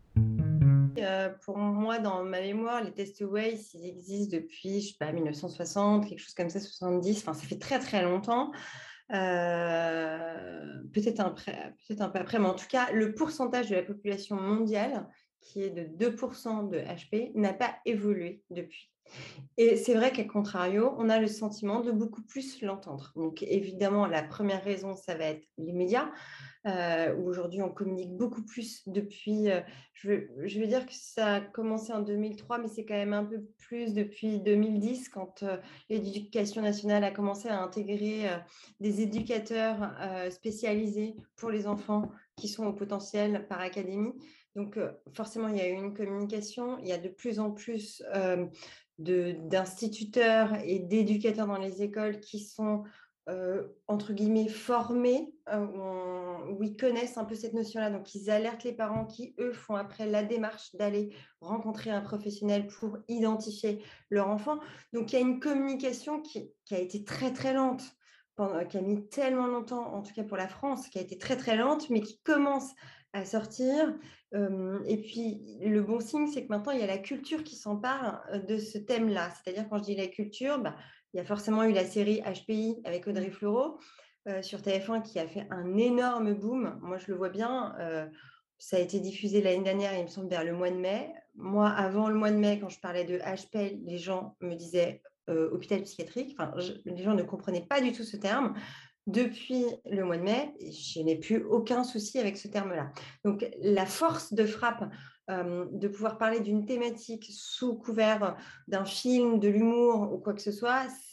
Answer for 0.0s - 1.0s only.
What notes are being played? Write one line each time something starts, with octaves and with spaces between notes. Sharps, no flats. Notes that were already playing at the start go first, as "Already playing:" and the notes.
A2
D#3
C#3